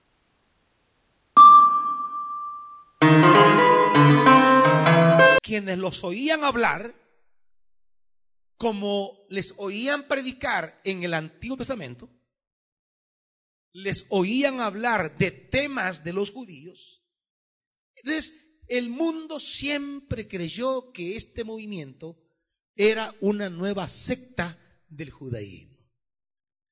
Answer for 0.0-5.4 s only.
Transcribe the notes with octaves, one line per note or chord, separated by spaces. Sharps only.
D6
D#3
F3
G#3
B4
D3
B3
C4
D#3
E3
C5